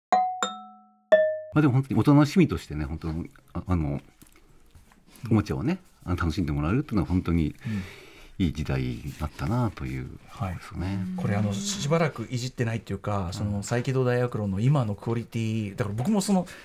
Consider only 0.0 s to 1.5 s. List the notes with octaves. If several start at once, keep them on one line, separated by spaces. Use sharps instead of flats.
F#5
E6
D#5